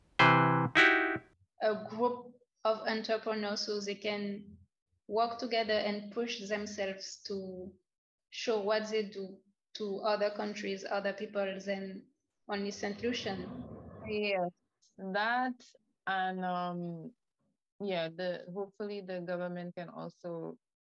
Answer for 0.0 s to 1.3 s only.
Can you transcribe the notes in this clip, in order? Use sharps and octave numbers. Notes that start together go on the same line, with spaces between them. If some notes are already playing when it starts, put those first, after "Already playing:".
C3 E3 B4 C5
D#4 E4 F#4 G4